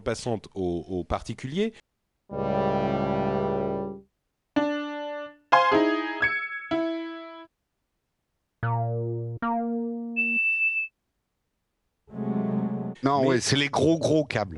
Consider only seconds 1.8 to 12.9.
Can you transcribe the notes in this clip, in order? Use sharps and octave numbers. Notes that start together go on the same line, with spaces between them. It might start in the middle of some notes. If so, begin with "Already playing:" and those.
C#2 A2 G3
D4
C5 F5 G#5 C6
D#4 E4 G#4
E6 G#6 C#7
E4
A#2
A#3
E7
C3 F#3 G#3 A3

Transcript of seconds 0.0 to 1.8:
passante aux, aux particuliers.